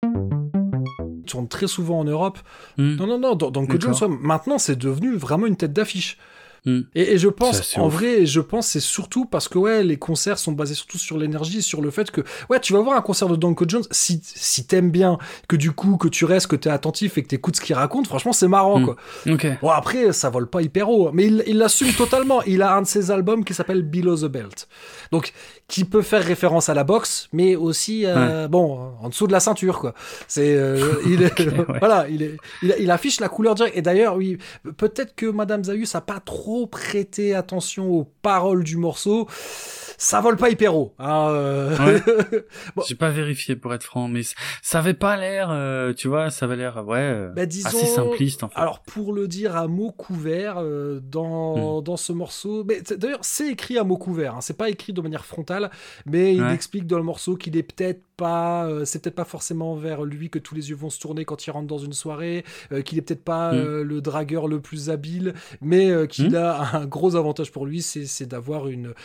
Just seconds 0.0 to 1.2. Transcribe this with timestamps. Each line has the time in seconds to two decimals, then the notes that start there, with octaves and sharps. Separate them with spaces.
0.03 A#3
0.15 G2
0.31 D3
0.54 G3
0.73 C3
0.86 C#6
0.99 E2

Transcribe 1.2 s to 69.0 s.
tourne très souvent en Europe. Hmm. Non non non, D'accord. Jones, maintenant c'est devenu vraiment une tête d'affiche. Hmm. Et, et je pense, en ouf. vrai, je pense c'est surtout parce que ouais, les concerts sont basés surtout sur l'énergie, sur le fait que ouais, tu vas voir un concert de Danko Jones, si si t'aimes bien, que du coup que tu restes, que t'es attentif et que t'écoutes ce qu'il raconte, franchement c'est marrant Hmm. quoi. Bon, après, ça vole pas hyper haut, mais il l'assume totalement. Il a un de ses albums qui s'appelle Below the Belt. Donc, qui peut faire référence à la boxe, mais aussi, euh, bon, en dessous de la ceinture, quoi. C'est, euh, il est, ouais. voilà, il est, il, il affiche la couleur directe. Et d'ailleurs, oui, peut-être que Madame Zayus a pas trop prêté attention aux paroles du morceau. Ça vole pas hyper haut. Hein, euh. Bon. J'ai pas vérifié pour être franc, mais ça avait pas l'air, euh, tu vois, ça avait l'air, ouais, euh, Bah, disons- assez simpliste en fait. Alors pour le dire à mots couverts euh, dans, Hmm. dans ce morceau, mais d'ailleurs c'est écrit à mots couverts, hein, c'est pas écrit de manière frontale, mais il explique dans le morceau qu'il est peut-être pas, euh, c'est peut-être pas forcément vers lui que tous les yeux vont se tourner quand il rentre dans une soirée, euh, qu'il est peut-être pas Hmm. euh, le dragueur le plus habile, mais qu'il Hmm. a un gros avantage pour lui, c'est d'avoir une.